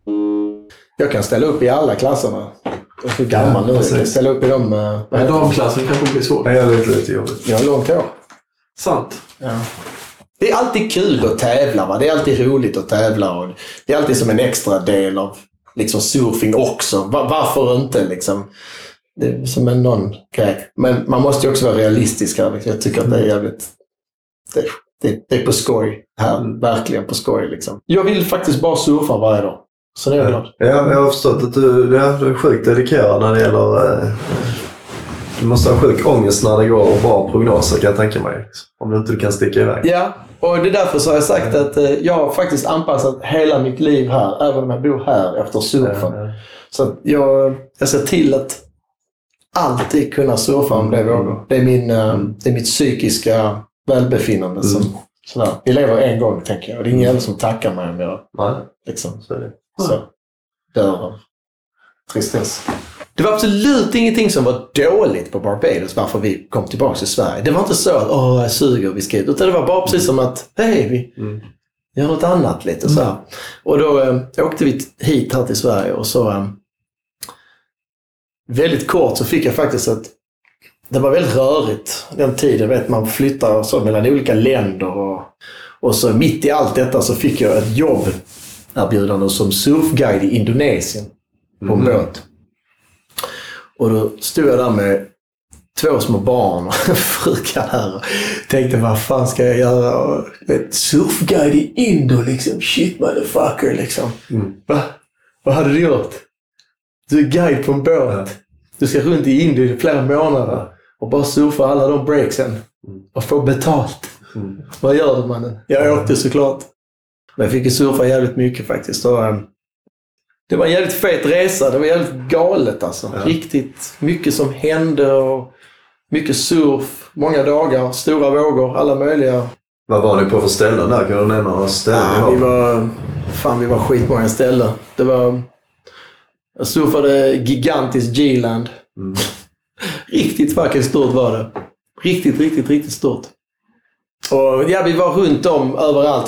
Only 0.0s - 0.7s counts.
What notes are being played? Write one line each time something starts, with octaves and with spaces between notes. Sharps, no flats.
G#2